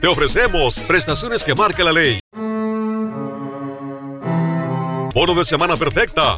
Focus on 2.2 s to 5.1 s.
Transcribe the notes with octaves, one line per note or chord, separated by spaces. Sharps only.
A3
C#3
C3 E3
C3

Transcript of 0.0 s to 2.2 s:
Te ofrecemos prestaciones que marca la ley.